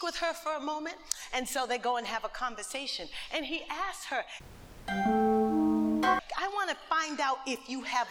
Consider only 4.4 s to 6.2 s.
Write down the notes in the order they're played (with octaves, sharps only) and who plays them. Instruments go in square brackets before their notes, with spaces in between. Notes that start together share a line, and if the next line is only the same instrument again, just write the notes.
[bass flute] G3 [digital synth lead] F5 [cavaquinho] G5
[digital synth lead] A3 [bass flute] A4
[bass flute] D#4
[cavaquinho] F#4 C5 C#6 [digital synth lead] B6